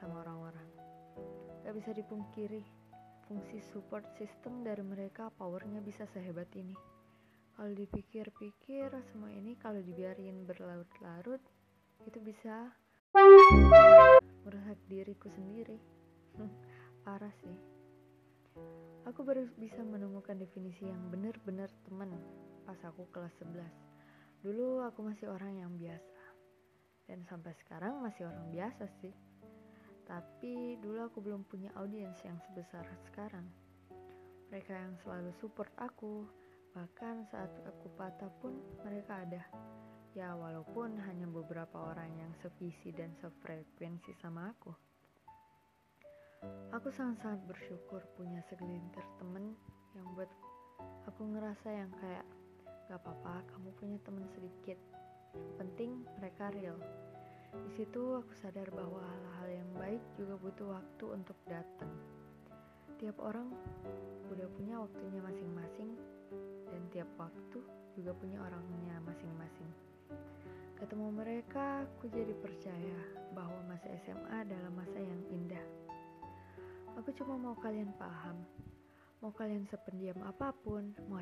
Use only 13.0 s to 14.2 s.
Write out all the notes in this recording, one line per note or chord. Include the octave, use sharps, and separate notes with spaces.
G4
C#6
C#2
E5
C5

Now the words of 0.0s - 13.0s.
sama orang-orang. Gak bisa dipungkiri, fungsi support system dari mereka powernya bisa sehebat ini. Kalau dipikir-pikir, semua ini kalau dibiarin berlarut-larut, itu bisa